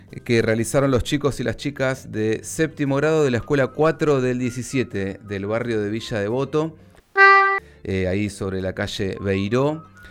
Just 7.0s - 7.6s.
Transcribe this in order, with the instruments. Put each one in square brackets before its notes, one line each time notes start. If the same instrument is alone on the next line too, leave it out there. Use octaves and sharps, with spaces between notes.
[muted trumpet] G4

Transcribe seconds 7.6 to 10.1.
eh, ahí sobre la calle Beiró.